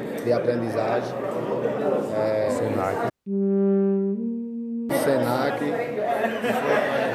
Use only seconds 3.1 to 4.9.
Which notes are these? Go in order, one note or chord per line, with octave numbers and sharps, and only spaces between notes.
G3
A#3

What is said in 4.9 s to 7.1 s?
Senac.